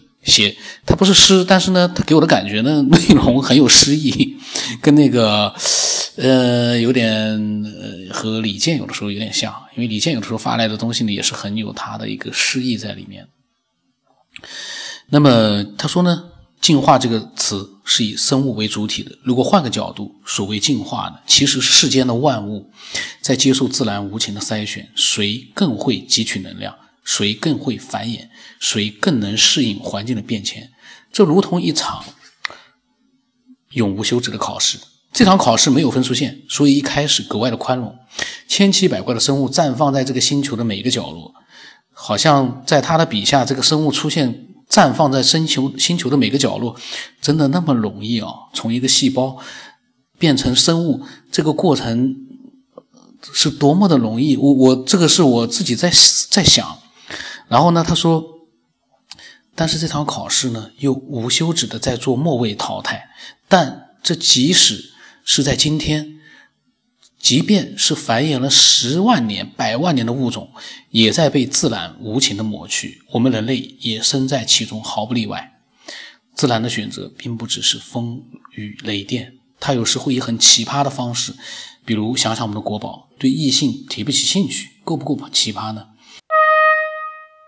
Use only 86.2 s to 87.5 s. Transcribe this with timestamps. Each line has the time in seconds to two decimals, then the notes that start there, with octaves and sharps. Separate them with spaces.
86.32 D#5